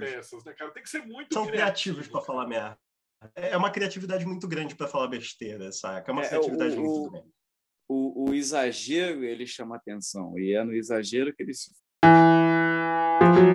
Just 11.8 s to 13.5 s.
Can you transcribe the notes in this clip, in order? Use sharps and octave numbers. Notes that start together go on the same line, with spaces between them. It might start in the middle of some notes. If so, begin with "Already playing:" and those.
E3
F3
F#3